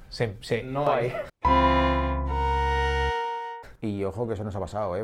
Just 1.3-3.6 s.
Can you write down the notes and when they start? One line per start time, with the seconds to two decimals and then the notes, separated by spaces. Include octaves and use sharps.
1.45 C#2 E3 C4 F4 B5
2.30 A#4 F#5 A#5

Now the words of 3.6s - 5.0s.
Y ojo que eso nos ha pasado, ¿eh?